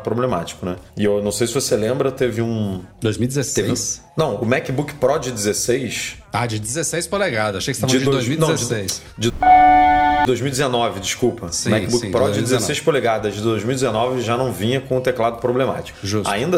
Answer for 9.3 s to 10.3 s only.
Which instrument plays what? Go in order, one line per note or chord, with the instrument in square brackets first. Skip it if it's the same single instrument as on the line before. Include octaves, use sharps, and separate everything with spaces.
[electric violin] D4 [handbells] F#5